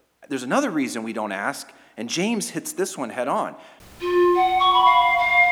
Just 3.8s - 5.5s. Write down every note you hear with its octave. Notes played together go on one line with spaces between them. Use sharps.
F4
F#5
C#6
B5
F5
F5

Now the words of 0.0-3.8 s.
there's another reason we don't ask, and James hits this one head on.